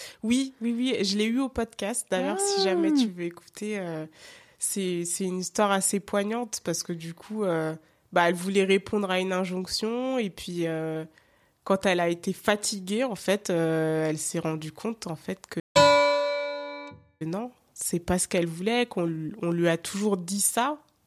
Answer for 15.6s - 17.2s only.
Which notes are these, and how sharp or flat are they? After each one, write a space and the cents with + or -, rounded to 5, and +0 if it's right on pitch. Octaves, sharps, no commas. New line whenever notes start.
D4 -30 B4 +0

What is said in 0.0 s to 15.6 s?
Oui, oui, oui, je l'ai eu au podcast. D'ailleurs, si jamais Ah. tu veux écouter, euh, c'est c'est une histoire assez poignante parce que du coup, euh, bah, elle voulait répondre à une injonction et puis euh, quand elle a été fatiguée, en fait, euh, elle s'est rendue compte en fait que